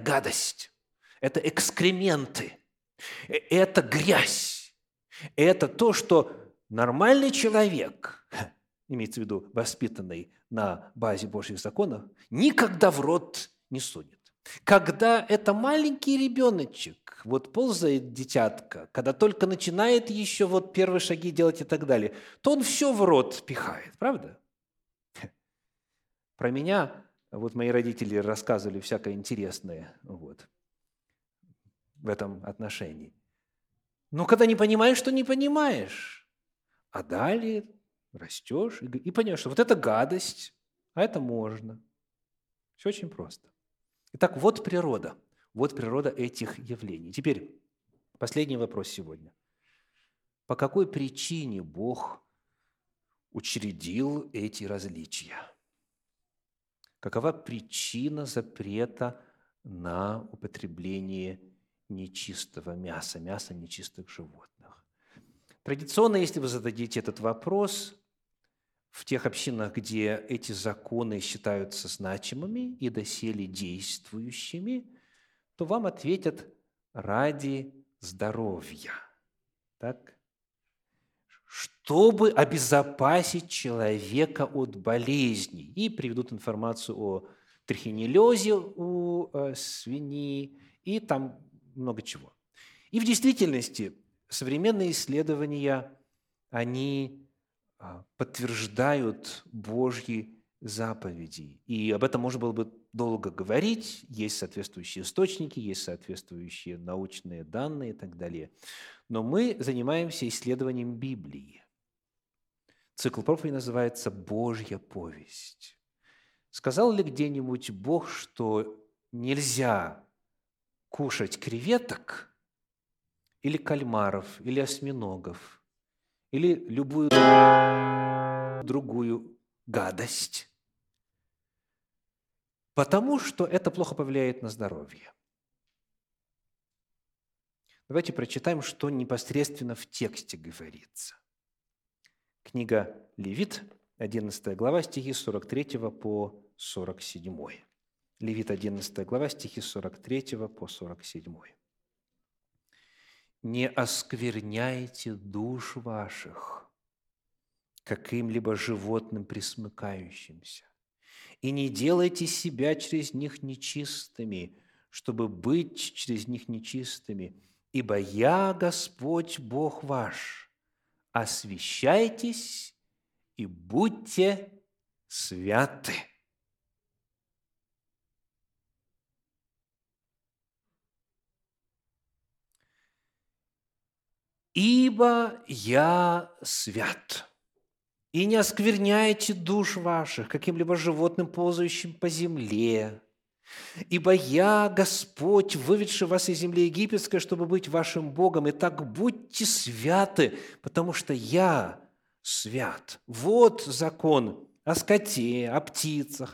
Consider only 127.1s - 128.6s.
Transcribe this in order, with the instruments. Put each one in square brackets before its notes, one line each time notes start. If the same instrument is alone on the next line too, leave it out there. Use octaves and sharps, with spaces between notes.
[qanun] C3 D#5 B5 [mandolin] C4 G#4 B4